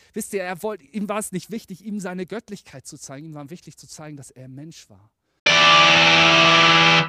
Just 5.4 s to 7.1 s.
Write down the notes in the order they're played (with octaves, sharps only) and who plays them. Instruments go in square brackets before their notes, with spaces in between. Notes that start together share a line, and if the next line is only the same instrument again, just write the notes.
[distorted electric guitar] E3 D5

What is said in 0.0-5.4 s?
Wisst ihr, er wollte, ihm war es nicht wichtig, ihm seine Göttlichkeit zu zeigen. Ihm war wichtig zu zeigen, dass er Mensch war